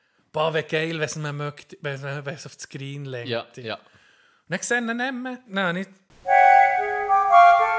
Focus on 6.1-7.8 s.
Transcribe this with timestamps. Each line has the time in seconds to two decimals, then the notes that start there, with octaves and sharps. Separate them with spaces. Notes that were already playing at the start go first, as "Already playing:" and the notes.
6.26 C#5 E5 F#5 G5
6.78 G#4
7.09 G5 D6
7.30 F5 G5 C#6 D6
7.58 A4